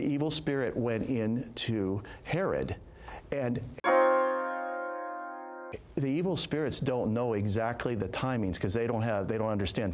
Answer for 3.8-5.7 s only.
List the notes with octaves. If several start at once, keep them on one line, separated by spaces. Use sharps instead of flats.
C4 D#4 F4 C#5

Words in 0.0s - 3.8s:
evil spirit went into Herod and